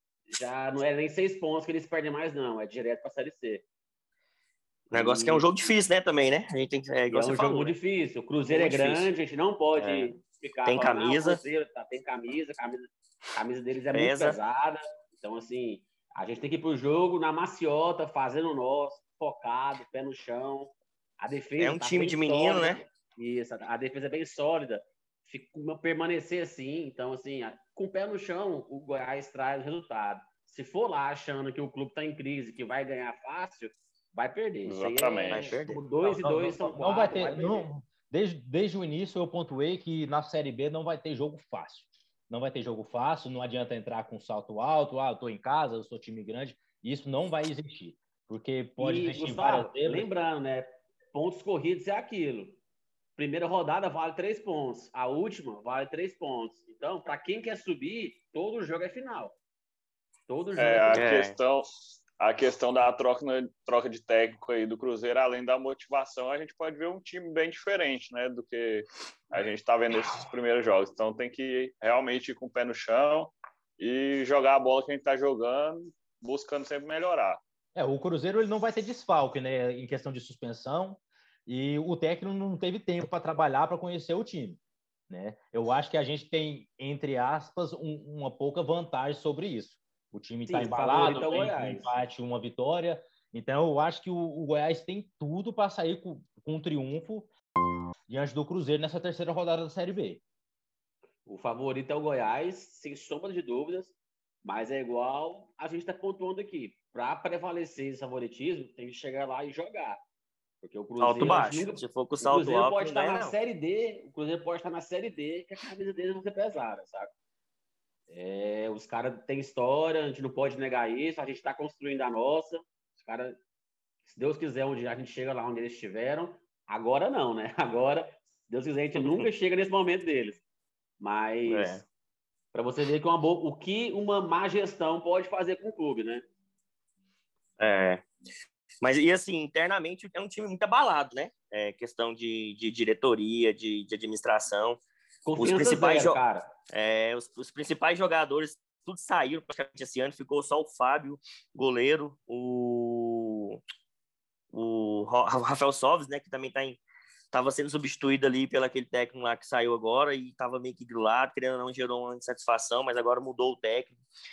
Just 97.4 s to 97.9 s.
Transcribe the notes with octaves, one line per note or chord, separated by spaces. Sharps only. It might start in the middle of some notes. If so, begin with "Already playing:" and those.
F2 C6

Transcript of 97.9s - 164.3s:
diante do Cruzeiro nessa terceira rodada da Série B. O favorito é o Goiás, sem sombra de dúvidas, mas é igual a gente está pontuando aqui. Para prevalecer esse favoritismo, tem que chegar lá e jogar. Porque o Cruzeiro. Salto baixo. Nunca... Se for com o salto o Cruzeiro alto, pode estar na não. Série D. O Cruzeiro pode estar na Série D, que a camisa deles vai ser pesada, sabe? É, os caras têm história, a gente não pode negar isso, a gente está construindo a nossa. Os caras, se Deus quiser, onde a gente chega lá onde eles estiveram, agora não, né? Agora, se Deus quiser, a gente nunca chega nesse momento deles. Mas é. para você ver que uma boa, o que uma má gestão pode fazer com o clube, né? É. Mas, e assim, internamente é um time muito abalado, né? É questão de, de diretoria, de, de administração. Confiança os principais zero, cara. É, os, os, principais jogadores tudo saíram praticamente esse ano, ficou só o Fábio, goleiro, o, o Rafael Soves, né, que também tá em, estava sendo substituído ali pelo aquele técnico lá que saiu agora e estava meio que grilado, querendo ou não, gerou uma insatisfação, mas agora mudou o técnico.